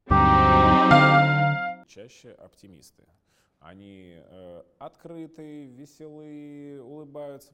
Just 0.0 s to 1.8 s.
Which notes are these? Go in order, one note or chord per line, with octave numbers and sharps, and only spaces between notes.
D2 G2 F#3 C4 D#4 G4
D3 F5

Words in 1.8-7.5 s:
чаще оптимисты. Они э, открытые, веселые, улыбаются